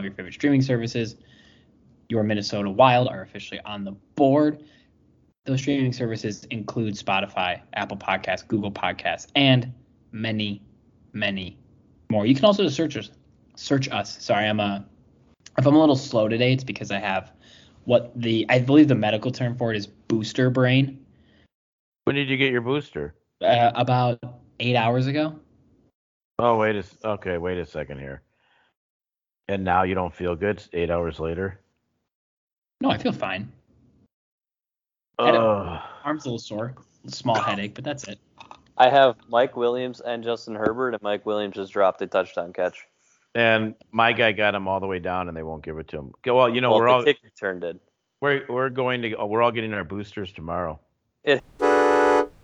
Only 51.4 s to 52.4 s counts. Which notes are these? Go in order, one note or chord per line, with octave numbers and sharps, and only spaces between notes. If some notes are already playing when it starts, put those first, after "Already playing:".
D4 F#4 G#4 A4 B4